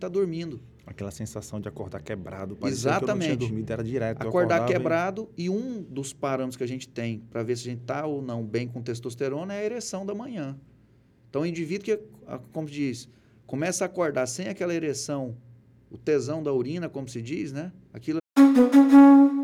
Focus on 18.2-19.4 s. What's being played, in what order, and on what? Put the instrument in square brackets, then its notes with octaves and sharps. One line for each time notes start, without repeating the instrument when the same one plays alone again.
[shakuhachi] C#4
B3
C#4
C#4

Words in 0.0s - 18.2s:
está dormindo. Aquela sensação de acordar quebrado. Exatamente. Que eu não tinha dormido, era direto. Acordar quebrado e... e um dos parâmetros que a gente tem para ver se a gente está ou não bem com testosterona é a ereção da manhã. Então, o indivíduo que, como diz, começa a acordar sem aquela ereção, o tesão da urina, como se diz, né? Aquilo